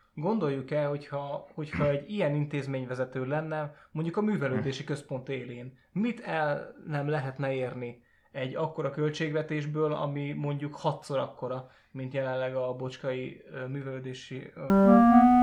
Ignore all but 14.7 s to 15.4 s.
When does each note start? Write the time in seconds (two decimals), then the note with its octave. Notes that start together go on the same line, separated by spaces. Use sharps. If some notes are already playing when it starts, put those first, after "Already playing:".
Already playing: G3
14.84 A#3
15.08 B3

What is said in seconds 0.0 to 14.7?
Gondoljuk el, hogyha, hogyha egy ilyen intézményvezető lenne, mondjuk a művelődési központ élén, mit el nem lehetne érni egy akkora költségvetésből, ami mondjuk hatszor akkora, mint jelenleg a Bocskai művelődési,